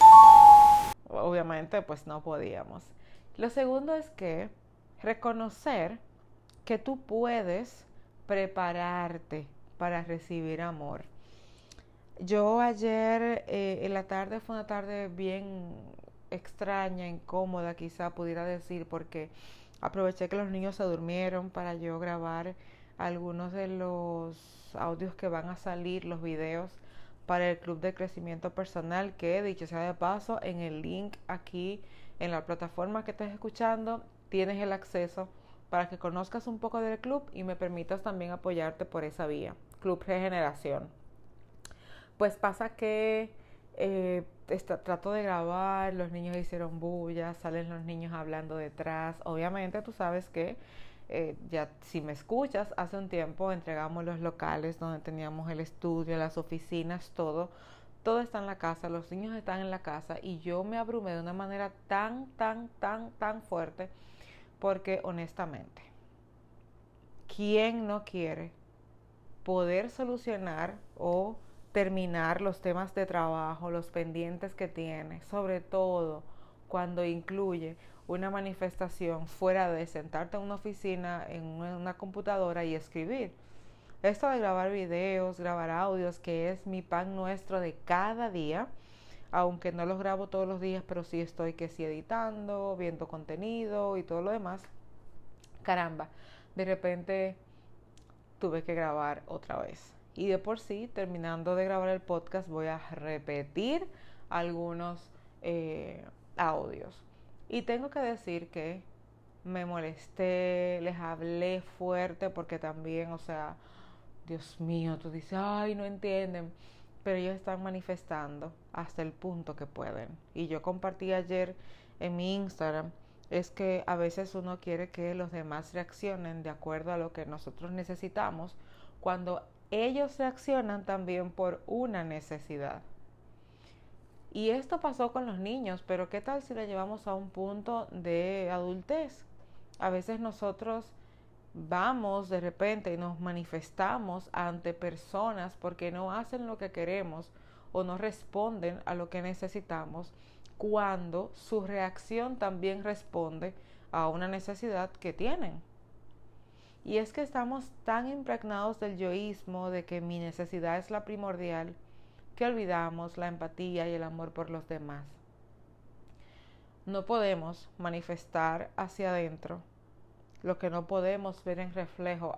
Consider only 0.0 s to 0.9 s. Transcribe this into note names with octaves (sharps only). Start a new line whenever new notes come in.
A5
C#6
G#5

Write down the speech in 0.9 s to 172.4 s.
obviamente pues no podíamos. Lo segundo es que reconocer que tú puedes prepararte para recibir amor. Yo ayer eh, en la tarde fue una tarde bien extraña, incómoda, quizá pudiera decir, porque aproveché que los niños se durmieron para yo grabar algunos de los audios que van a salir, los videos para el Club de Crecimiento Personal, que dicho sea de paso, en el link aquí en la plataforma que estés escuchando, tienes el acceso para que conozcas un poco del club y me permitas también apoyarte por esa vía. Club Regeneración. Pues pasa que eh, trato de grabar, los niños hicieron bulla, salen los niños hablando detrás. Obviamente tú sabes que eh, ya si me escuchas, hace un tiempo entregamos los locales donde teníamos el estudio, las oficinas, todo. Todo está en la casa, los niños están en la casa y yo me abrumé de una manera tan, tan, tan, tan fuerte porque honestamente, ¿quién no quiere poder solucionar o terminar los temas de trabajo, los pendientes que tiene, sobre todo cuando incluye una manifestación fuera de sentarte en una oficina, en una computadora y escribir. Esto de grabar videos, grabar audios, que es mi pan nuestro de cada día, aunque no los grabo todos los días, pero sí estoy que sí editando, viendo contenido y todo lo demás. Caramba, de repente tuve que grabar otra vez. Y de por sí, terminando de grabar el podcast, voy a repetir algunos eh, audios. Y tengo que decir que me molesté, les hablé fuerte porque también, o sea, Dios mío, tú dices, ay, no entienden, pero ellos están manifestando hasta el punto que pueden. Y yo compartí ayer en mi Instagram, es que a veces uno quiere que los demás reaccionen de acuerdo a lo que nosotros necesitamos, cuando ellos reaccionan también por una necesidad. Y esto pasó con los niños, pero ¿qué tal si lo llevamos a un punto de adultez? A veces nosotros vamos de repente y nos manifestamos ante personas porque no hacen lo que queremos o no responden a lo que necesitamos cuando su reacción también responde a una necesidad que tienen. Y es que estamos tan impregnados del yoísmo de que mi necesidad es la primordial que olvidamos la empatía y el amor por los demás. No podemos manifestar hacia adentro lo que no podemos ver en reflejo